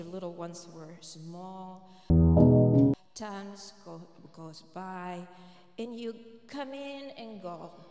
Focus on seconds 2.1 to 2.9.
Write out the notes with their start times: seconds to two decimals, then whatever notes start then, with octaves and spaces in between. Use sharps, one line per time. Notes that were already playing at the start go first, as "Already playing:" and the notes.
Already playing: E2
2.36 B2 G#3 D#4
2.73 C#3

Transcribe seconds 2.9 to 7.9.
times go, goes by, and you come in and go.